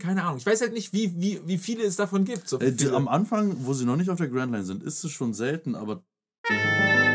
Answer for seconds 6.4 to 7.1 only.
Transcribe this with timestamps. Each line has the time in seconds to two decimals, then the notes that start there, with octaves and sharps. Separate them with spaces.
6.45 A#4
6.49 G#2 A4
6.64 D#3
6.78 G3
6.94 B3